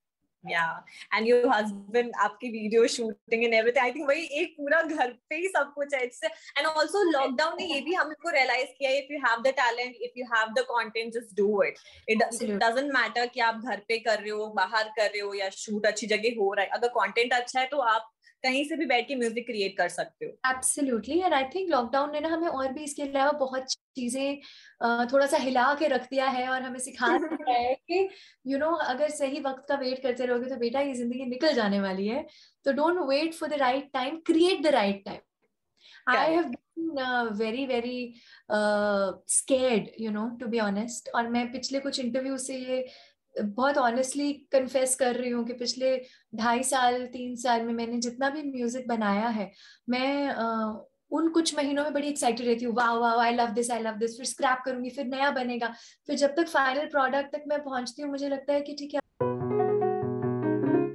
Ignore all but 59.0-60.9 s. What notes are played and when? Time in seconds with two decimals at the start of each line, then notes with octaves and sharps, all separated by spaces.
59.20 B2 B4
59.40 B2
59.50 G#4
59.59 G#3 F#4
59.68 G#4
59.81 G#3 F#4
60.02 B2
60.22 B2
60.42 G#3 D#4
60.63 C#3 D#4
60.73 F4